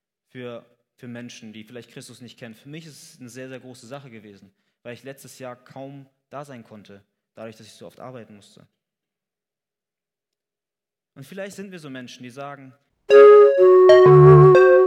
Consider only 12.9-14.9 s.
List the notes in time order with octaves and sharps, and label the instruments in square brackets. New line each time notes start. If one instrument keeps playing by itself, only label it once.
[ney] G#4 [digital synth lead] C#5
[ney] F#4
[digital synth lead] D#5
D3
C5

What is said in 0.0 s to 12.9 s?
für, für Menschen, die vielleicht Christus nicht kennen. Für mich ist es eine sehr, sehr große Sache gewesen, weil ich letztes Jahr kaum da sein konnte, dadurch, dass ich so oft arbeiten musste. Und vielleicht sind wir so Menschen, die sagen,